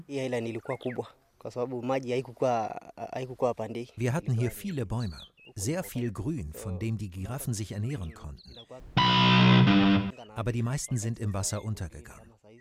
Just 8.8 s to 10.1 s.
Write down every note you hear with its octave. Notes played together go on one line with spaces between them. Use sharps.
B1 B5
G2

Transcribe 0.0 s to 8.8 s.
Wir hatten hier viele Bäume, sehr viel Grün, von dem die Giraffen sich ernähren konnten.